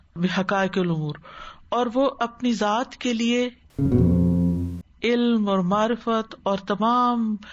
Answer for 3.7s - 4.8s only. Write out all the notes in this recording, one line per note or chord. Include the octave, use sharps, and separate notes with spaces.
C#3
F#2
B2
F2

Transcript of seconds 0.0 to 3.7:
حقائق العمور اور وہ اپنی ذات کے لیے